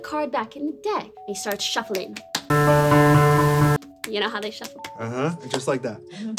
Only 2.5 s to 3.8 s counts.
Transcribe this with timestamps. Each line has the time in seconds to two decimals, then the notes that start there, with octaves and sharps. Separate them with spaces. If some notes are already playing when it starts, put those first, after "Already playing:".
Already playing: D3
2.67 D4
2.91 D3
3.14 D3
3.38 D3
3.61 D3